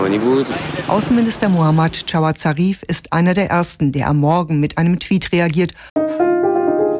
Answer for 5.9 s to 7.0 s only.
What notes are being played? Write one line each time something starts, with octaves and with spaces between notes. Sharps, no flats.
D#4
F4
G4
F4
D#4
G#4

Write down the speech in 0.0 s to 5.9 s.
Außenminister Mohammad Jawad Zarif ist einer der ersten, der am Morgen mit einem Tweet reagiert